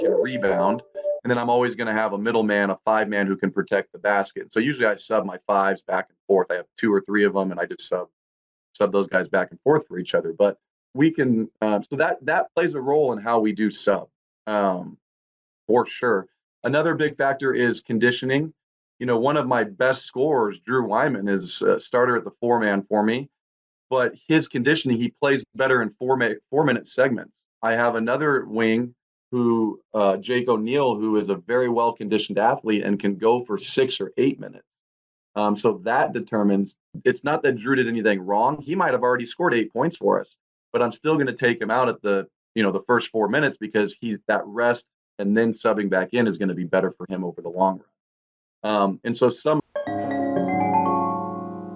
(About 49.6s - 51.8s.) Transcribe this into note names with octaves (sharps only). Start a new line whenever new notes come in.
D5
G#2 F5
C#4
F5
F4
F#3 D5
G#2 F#5
G#5
C#4 A5
F4 C#6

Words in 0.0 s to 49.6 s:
can rebound and then I'm always going to have a middleman, a five man who can protect the basket. So usually I sub my fives back and forth. I have two or three of them, and I just sub sub those guys back and forth for each other. But we can um, so that that plays a role in how we do sub um, for sure. Another big factor is conditioning. You know, one of my best scorers, Drew Wyman, is a starter at the four man for me, but his conditioning, he plays better in four minute four minute segments. I have another wing who uh, Jake O'Neill, who is a very well conditioned athlete and can go for six or eight minutes. Um, so that determines it's not that Drew did anything wrong. He might have already scored eight points for us, but I'm still going to take him out at the you know the first four minutes because he's that rest and then subbing back in is going to be better for him over the long run. Um, and so some